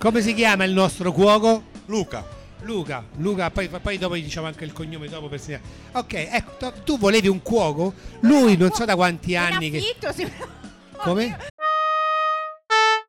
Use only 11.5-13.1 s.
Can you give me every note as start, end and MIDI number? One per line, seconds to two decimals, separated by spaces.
11.61 12.53 75
12.70 12.95 69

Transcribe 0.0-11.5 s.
Come si chiama il nostro cuoco? Luca. Luca, Luca, poi, poi dopo gli diciamo anche il cognome dopo per segnare. Ok, ecco, tu- tu volevi un cuoco? Lui non so da quanti anni Me che. l'affitto, se... Come?